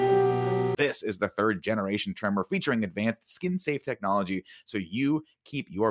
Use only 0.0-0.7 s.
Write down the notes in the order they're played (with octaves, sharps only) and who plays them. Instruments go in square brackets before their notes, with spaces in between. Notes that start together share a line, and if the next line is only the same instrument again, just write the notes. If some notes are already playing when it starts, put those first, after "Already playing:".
Already playing: [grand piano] B2 G4
F#3
B2
F#3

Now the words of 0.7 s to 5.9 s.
This is the third generation trimmer featuring advanced skin safe technology, so you keep your